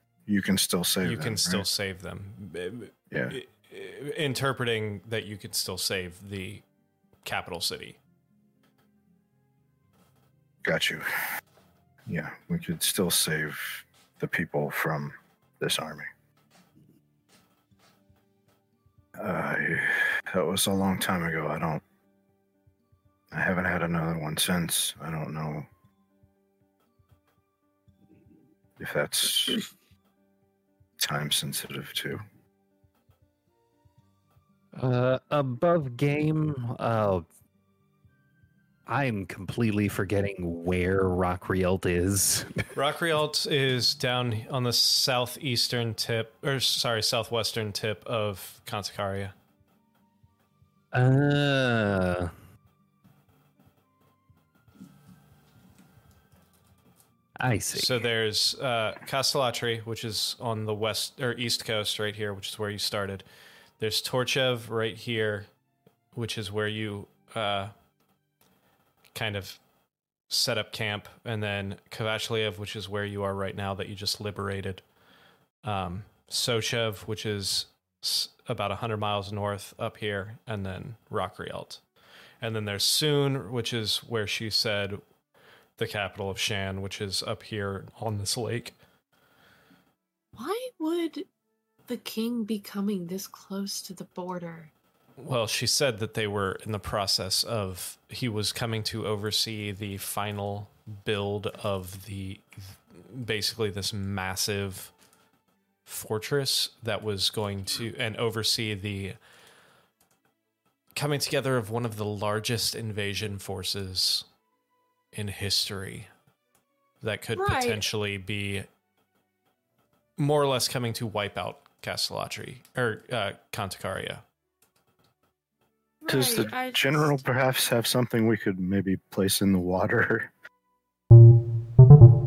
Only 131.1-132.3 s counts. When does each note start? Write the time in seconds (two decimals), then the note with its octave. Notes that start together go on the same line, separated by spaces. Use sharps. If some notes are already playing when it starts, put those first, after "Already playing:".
131.11 A#2
131.79 C3
131.90 D3
132.01 A#2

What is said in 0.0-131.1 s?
You can still save them. You them, can still right? save them. Yeah. Interpreting that you can still save the capital city. Got you. Yeah, we could still save the people from this army. Uh, that was a long time ago. I don't. I haven't had another one since. I don't know if that's time sensitive too. Uh, above game, uh, I'm completely forgetting where Rockrielt is. Rockrialt is down on the southeastern tip, or sorry, southwestern tip of Contacaria. Uh, I see. So there's uh, Castellatri, which is on the west or east coast, right here, which is where you started. There's Torchev right here, which is where you uh, kind of set up camp, and then Kavachliev, which is where you are right now, that you just liberated. Um, Sochev, which is about 100 miles north up here, and then Rockrialt. And then there's Soon, which is where she said the capital of Shan, which is up here on this lake. Why would the king be coming this close to the border? Well, she said that they were in the process of he was coming to oversee the final build of the basically this massive fortress that was going to and oversee the coming together of one of the largest invasion forces in history that could Right. potentially be more or less coming to wipe out Castellatri or uh. Does the I general just- perhaps have something we could maybe place in the water?